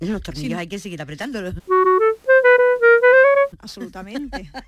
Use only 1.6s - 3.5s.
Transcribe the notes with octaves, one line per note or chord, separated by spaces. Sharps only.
F#4
F#4
A4
C5
B4
B4
A#4
B4
C5
C#5
C#5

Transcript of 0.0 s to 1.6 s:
Los tornillos hay que seguir apretándolos.